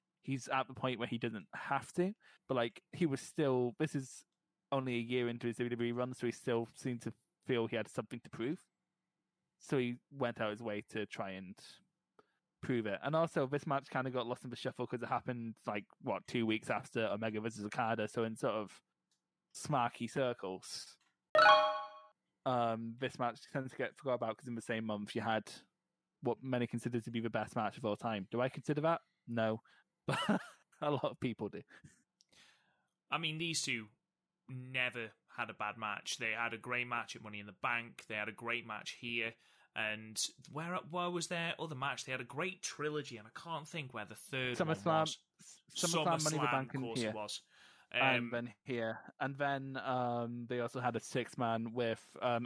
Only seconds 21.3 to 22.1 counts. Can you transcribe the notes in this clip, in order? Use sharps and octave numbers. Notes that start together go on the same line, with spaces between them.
D#5 G#5 C#6 E6 F#6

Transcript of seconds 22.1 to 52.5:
um, this match tends to get forgot about because in the same month you had what many consider to be the best match of all time. Do I consider that? No, but a lot of people do. I mean, these two never had a bad match. They had a great match at Money in the Bank. They had a great match here. And where where was their other match? They had a great trilogy, and I can't think where the third one SummerSlam, was. SummerSlam, Money in the Bank, of course here, it was. and Um, then here, and then um, they also had a six man with um,